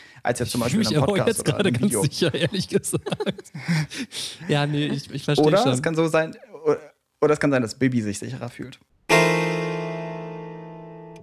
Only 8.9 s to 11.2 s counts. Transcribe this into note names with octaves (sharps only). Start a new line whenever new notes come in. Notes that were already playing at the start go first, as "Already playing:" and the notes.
E3 A3 D#4 F4 A#4 C5